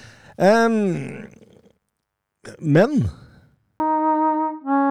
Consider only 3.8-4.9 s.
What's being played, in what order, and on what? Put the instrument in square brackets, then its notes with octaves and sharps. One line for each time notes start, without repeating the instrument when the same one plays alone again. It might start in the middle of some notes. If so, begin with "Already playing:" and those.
Already playing: [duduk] D#4
C#4